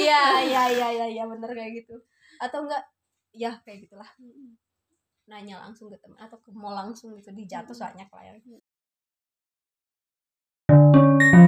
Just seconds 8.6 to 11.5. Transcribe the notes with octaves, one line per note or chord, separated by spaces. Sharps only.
D3
C#4
A#6
F3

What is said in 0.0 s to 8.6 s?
iya iya iya iya iya bener kayak gitu. Atau enggak ya kayak gitulah. Nanya langsung ke teman atau ke mall langsung gitu dijatuh Hmm. banyak lah ya.